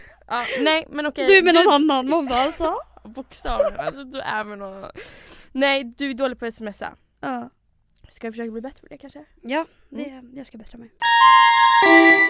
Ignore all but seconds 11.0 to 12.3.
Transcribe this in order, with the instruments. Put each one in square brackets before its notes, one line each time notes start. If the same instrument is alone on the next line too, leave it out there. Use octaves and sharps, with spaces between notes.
[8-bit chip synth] A#5 G#6 A#6
[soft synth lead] C6
[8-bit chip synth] E4 G4 [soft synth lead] B6